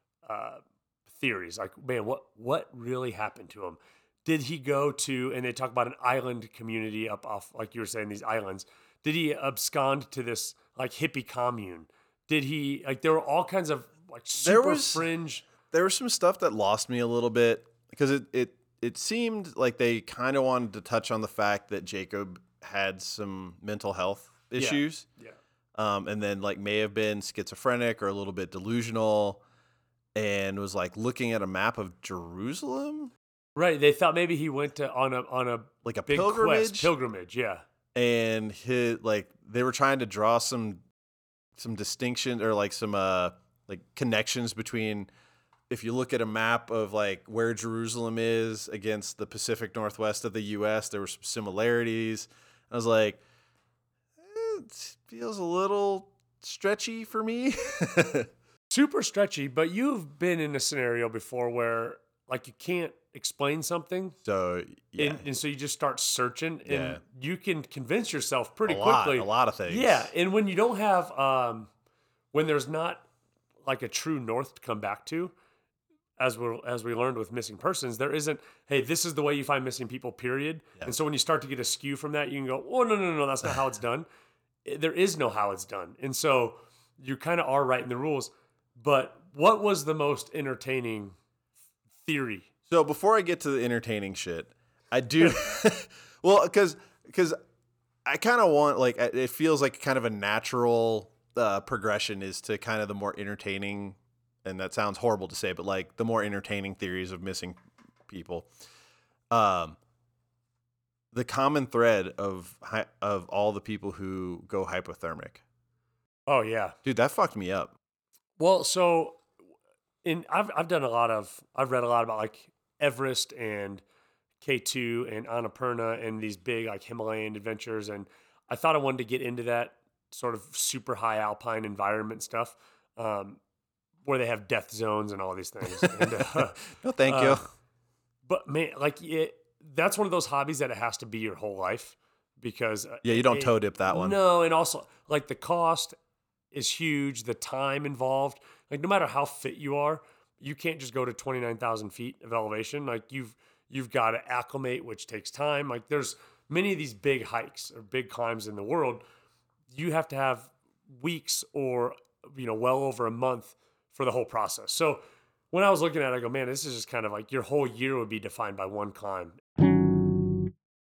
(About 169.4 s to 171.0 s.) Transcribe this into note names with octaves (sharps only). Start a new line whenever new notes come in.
G1 D#3 F#3 C#4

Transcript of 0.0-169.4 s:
uh, theories. Like, man, what what really happened to him? Did he go to? And they talk about an island community up off, like you were saying, these islands. Did he abscond to this like hippie commune? Did he like? There were all kinds of like super was- fringe. there was some stuff that lost me a little bit because it it it seemed like they kind of wanted to touch on the fact that Jacob had some mental health issues, Yeah, um, and then like may have been schizophrenic or a little bit delusional, and was like looking at a map of Jerusalem, right. They thought maybe he went to on a on a like a big pilgrimage, quest, pilgrimage. Yeah, and his like they were trying to draw some some distinction or like some uh like connections between if you look at a map of like where Jerusalem is against the Pacific Northwest of the US there were some similarities I was like it feels a little stretchy for me super stretchy. But you've been in a scenario before where like you can't explain something so yeah And, and so you just start searching and Yeah. you can convince yourself pretty a lot quickly. a lot of things Yeah. And when you don't have, um, when there's not like a true north to come back to, as we as we learned with missing persons, there isn't. Hey, this is the way you find missing people. Period. And so when you start to get a skew from that, you can go, oh no no no, that's not how it's done. There is no how it's done, and so you kind of are writing the rules. But what was the most entertaining theory? So before I get to the entertaining shit, I do well because because I kind of want like it feels like kind of a natural uh, progression is to kind of the more entertaining, and that sounds horrible to say, but like the more entertaining theories of missing people. Um, the common thread of of all the people who go hypothermic, Oh yeah. dude, that fucked me up. Well, so in I've I've done a lot of I've read a lot about like Everest and K2 and Annapurna and these big like Himalayan adventures and I thought I wanted to get into that sort of super high alpine environment stuff um, where they have death zones and all these things. and, uh, No, thank you. Uh, but man, like it, that's one of those hobbies that it has to be your whole life because uh, Yeah, you don't it- toe dip that one. No, and also like the cost is huge, the time involved. Like no matter how fit you are, you can't just go to twenty nine thousand feet of elevation. Like you've you've got to acclimate, which takes time. Like there's many of these big hikes or big climbs in the world. You have to have weeks or you know well over a month for the whole process. So when I was looking at it, I go, man, this is just kind of like your whole year would be defined by one climb.